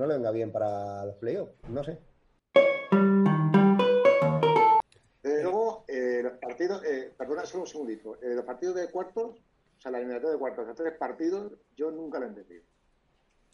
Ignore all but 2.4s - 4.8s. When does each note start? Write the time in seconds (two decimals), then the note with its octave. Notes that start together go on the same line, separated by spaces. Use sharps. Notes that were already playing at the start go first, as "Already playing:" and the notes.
2.56 C#5
2.92 G3
3.26 D#3
3.54 G3
3.79 B4
4.05 C#5
4.22 D#2
4.43 A#4
4.56 A4